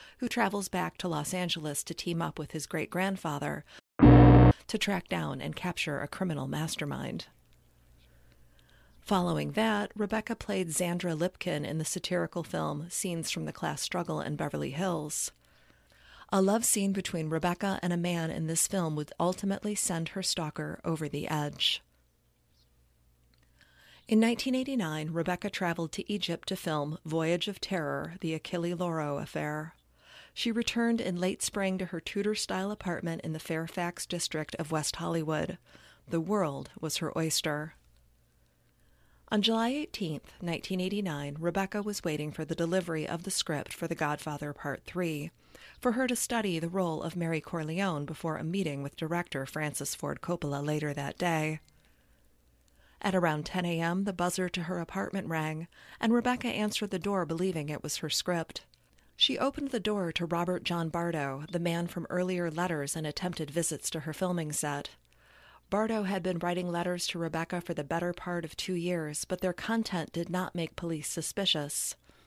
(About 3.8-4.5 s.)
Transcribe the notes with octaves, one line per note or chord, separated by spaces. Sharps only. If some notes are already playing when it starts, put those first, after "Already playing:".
B1 B2 B3 D4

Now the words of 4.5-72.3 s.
to track down and capture a criminal mastermind. Following that, Rebecca played Xandra Lipkin in the satirical film Scenes from the Class Struggle in Beverly Hills. A love scene between Rebecca and a man in this film would ultimately send her stalker over the edge. In 1989, Rebecca traveled to Egypt to film Voyage of Terror, the Achille Lauro affair. She returned in late spring to her Tudor style apartment in the Fairfax district of West Hollywood. The world was her oyster. On July 18, 1989, Rebecca was waiting for the delivery of the script for The Godfather Part 3, for her to study the role of Mary Corleone before a meeting with director Francis Ford Coppola later that day. At around 10 a.m., the buzzer to her apartment rang, and Rebecca answered the door believing it was her script. She opened the door to Robert John Bardo, the man from earlier letters and attempted visits to her filming set. Bardo had been writing letters to Rebecca for the better part of two years, but their content did not make police suspicious.